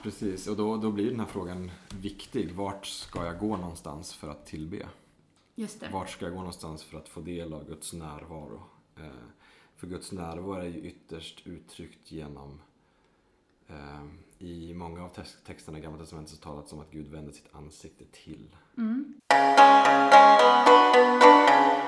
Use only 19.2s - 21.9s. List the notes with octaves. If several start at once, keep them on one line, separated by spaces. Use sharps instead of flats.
C#3
G#3 C#4
C#3
G#3 C#4
B3
D4 F#4 B4
B3
D4 F#4 B4
C#3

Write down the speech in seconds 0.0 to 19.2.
Precis, och då, då blir den här frågan viktig. Vart ska jag gå någonstans för att tillbe? Just det. Vart ska jag gå någonstans för att få del av Guds närvaro? Eh, för Guds närvaro är ju ytterst uttryckt genom eh, i många av tex- texterna i Gamla Testamentet så talas det om att Gud vänder sitt ansikte till Mm.